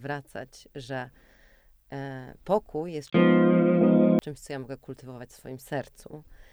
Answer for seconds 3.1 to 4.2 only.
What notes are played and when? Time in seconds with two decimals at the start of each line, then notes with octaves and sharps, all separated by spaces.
3.14 F3 G#3 B3 D#4
3.80 G#3 B3 D#4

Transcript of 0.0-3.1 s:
wracać, że e, pokój jest